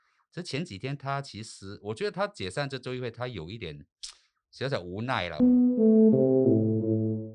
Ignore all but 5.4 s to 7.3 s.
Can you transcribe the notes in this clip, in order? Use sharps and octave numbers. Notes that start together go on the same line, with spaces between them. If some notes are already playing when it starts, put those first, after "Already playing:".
Already playing: B3
A3
C3
A2
A2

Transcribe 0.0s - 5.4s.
这前几天他其实，我觉得他解散这周议会，他有一点小小无奈了。